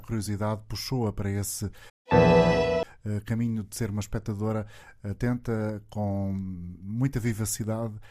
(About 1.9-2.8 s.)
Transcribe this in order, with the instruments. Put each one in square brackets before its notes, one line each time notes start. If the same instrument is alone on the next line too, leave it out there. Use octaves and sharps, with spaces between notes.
[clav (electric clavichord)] A#1 E2 A5 [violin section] B4 E5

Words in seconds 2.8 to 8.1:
eh, caminho de ser uma espectadora atenta, com muita vivacidade